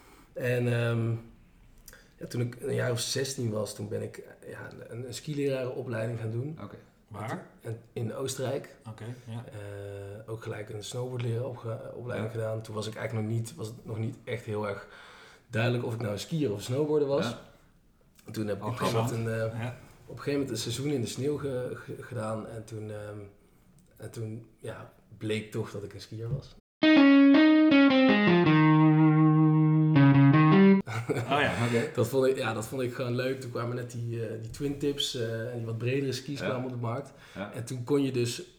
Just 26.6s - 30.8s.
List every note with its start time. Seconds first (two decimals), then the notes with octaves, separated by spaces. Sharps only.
26.83 D#4
26.97 C#4
27.34 D#4
27.71 C#4
27.90 C4
28.09 G#3
28.27 F3
28.46 D#3
29.96 C#3
30.14 C#3
30.33 D#3
30.52 G3